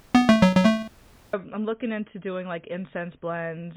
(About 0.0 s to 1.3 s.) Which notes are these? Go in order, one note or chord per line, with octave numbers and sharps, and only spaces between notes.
B3
A3
F#3
F#3
A3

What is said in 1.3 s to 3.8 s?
I'm looking into doing like incense blends